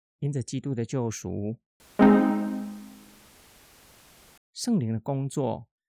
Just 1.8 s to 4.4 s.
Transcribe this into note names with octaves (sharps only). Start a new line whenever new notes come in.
G#3 C4 D#4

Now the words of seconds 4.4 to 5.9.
圣灵的工作，